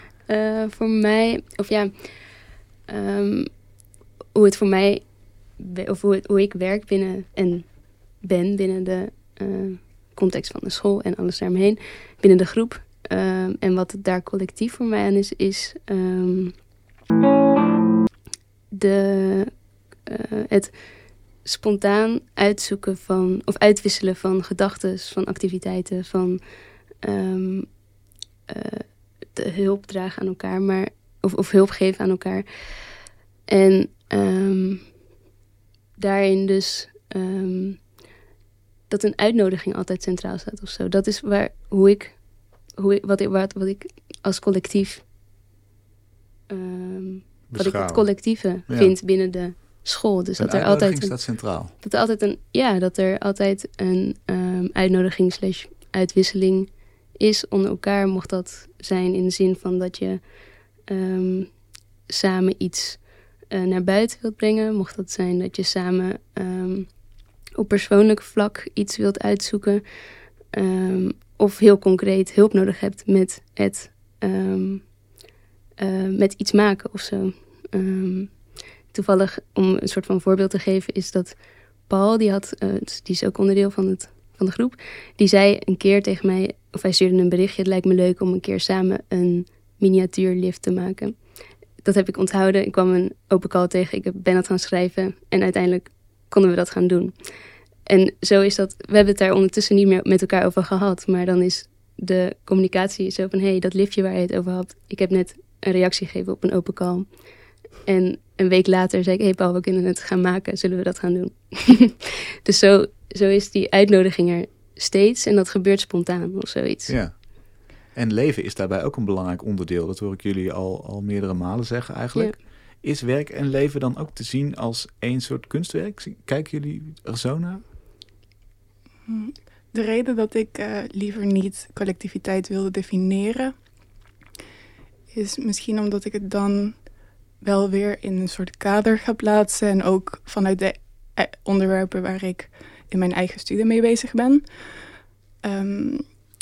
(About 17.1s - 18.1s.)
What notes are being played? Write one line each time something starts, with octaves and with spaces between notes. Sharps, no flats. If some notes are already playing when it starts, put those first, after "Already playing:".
Already playing: A2 E3
C#4
A2 F3 D4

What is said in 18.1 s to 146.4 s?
de, eh, het spontaan uitzoeken van, of uitwisselen van gedachten, van activiteiten, van ehm, de hulp dragen aan elkaar, maar of, of hulp geven aan elkaar. En ehm, daarin dus ehm, dat een uitnodiging altijd centraal staat of zo. Dat is waar, hoe ik, hoe ik, wat, ik, wat, wat ik als collectief, ehm, wat ik het collectieve Ja. vind binnen de school. Dus Een dat er altijd een, staat centraal. dat er altijd een, ja, dat er altijd een uitnodiging slash uitwisseling is onder elkaar. Mocht dat zijn in de zin van dat je ehm, samen iets eh, naar buiten wilt brengen. Mocht dat zijn dat je samen ehm, op persoonlijk vlak iets wilt uitzoeken. Ehm, of heel concreet hulp nodig hebt met het eh, met iets maken of zo. Toevallig, om een soort van voorbeeld te geven, is dat Paul, die, had, eh, dus die is ook onderdeel van, het, van de groep, die zei een keer tegen mij, of hij stuurde een berichtje, het lijkt me leuk om een keer samen een miniatuurlift te maken. Dat heb ik onthouden. Ik kwam een open call tegen, ik ben dat gaan schrijven en uiteindelijk konden we dat gaan doen. En zo is dat, we hebben het daar ondertussen niet meer met elkaar over gehad, maar dan is de communicatie zo van, hé, hey, dat liftje waar je het over had, ik heb net een reactie gegeven op een open call. En een week later zei ik, hey Paul, we kunnen het gaan maken. Zullen we dat gaan doen? dus zo, zo is die uitnodiging er steeds. En dat gebeurt spontaan of zoiets. Ja. En leven is daarbij ook een belangrijk onderdeel. Dat hoor ik jullie al, al meerdere malen zeggen eigenlijk. Is werk en leven dan ook te zien als één soort kunstwerk? Kijken jullie er zo naar? De reden dat ik eh, liever niet collectiviteit wilde definiëren, is misschien omdat ik het dan wel weer in een soort kader ga plaatsen en ook vanuit de onderwerpen waar ik in mijn eigen studie mee bezig ben. Ehm,